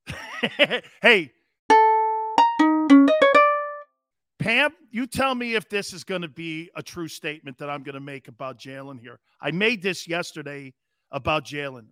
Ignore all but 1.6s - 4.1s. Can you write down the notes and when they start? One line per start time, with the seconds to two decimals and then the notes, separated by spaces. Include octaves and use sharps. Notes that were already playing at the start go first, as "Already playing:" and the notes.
1.70 A4
2.38 A#5
2.59 D#4
2.90 C#4
3.08 D#5
3.22 C#5
3.35 D5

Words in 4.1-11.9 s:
Pam, you tell me if this is going to be a true statement that I'm going to make about Jalen here. I made this yesterday about Jalen.